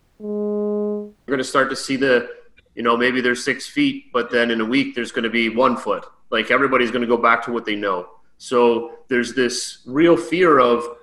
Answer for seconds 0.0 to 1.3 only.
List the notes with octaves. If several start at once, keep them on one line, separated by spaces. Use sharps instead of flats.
G#3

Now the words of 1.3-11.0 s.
going to start to see the, you know, maybe they're six feet, but then in a week there's going to be one foot. Like everybody's going to go back to what they know. So there's this real fear of